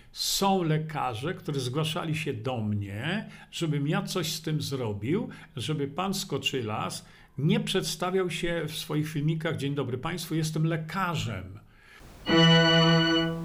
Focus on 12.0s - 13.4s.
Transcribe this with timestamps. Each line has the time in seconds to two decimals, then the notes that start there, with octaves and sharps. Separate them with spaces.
12.28 E3 F#6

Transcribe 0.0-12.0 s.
są lekarze, którzy zgłaszali się do mnie, żebym ja coś z tym zrobił, żeby pan Skoczylas nie przedstawiał się w swoich filmikach: Dzień dobry Państwu, jestem lekarzem.